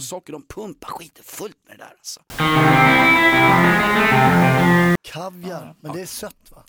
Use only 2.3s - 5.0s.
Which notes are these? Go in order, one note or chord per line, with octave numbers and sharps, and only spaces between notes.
D#3
C3
C4
E4
E4
E4
C3
F3
G#3
G#3
A3
C3
F2
C3
F3